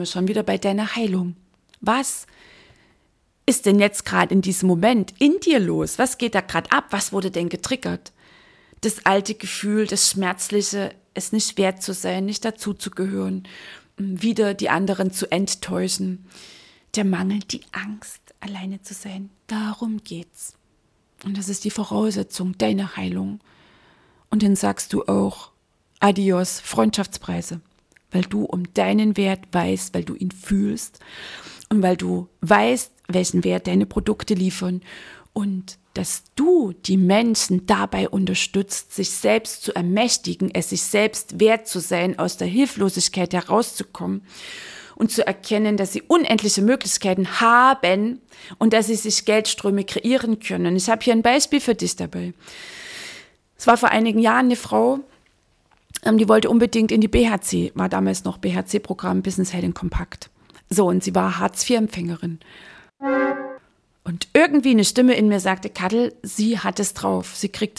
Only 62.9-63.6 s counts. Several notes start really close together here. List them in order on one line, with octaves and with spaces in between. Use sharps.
C#4 C5 G4 C4 C#5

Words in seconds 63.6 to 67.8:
Und irgendwie eine Stimme in mir sagte, Kattel, sie hat es drauf, sie kriegt